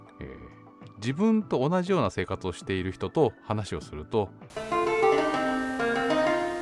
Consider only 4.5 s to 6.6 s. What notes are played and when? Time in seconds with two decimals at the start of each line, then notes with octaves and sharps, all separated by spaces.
4.56 A3
4.72 F4
4.87 A4
5.02 G4
5.12 D4
5.18 D#4
5.34 C4
5.79 A#3
5.96 C4
6.10 D#4
6.27 F4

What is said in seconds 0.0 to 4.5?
えー自分と同じような生活をしている人と話をすると、